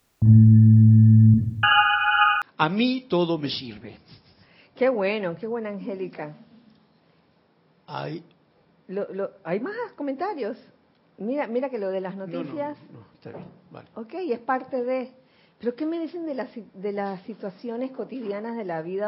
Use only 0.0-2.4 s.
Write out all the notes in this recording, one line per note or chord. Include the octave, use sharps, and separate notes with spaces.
A2
G#5 D#6 F6 F#6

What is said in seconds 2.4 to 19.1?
A mí todo me sirve. Qué bueno, qué buena Angélica. Hay lo, hay más comentarios. Mira, mira que lo de las noticias. No, no, está bien, vale. Ok, es parte de. Pero ¿qué me dicen de las, de las situaciones cotidianas de la vida